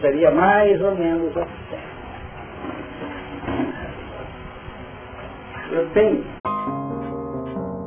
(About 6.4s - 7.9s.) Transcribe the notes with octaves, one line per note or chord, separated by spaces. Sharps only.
G#1 C6 D#6
C#3
D#2
D#2
C3
F#1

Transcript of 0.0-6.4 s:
Seria mais ou menos assim. Eu tenho